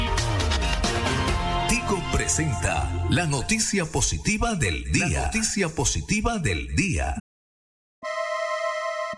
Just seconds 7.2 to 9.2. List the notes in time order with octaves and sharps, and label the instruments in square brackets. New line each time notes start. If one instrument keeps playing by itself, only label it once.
[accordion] D#5 E5 C6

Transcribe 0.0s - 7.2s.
Presenta la noticia positiva del día. La noticia positiva del día.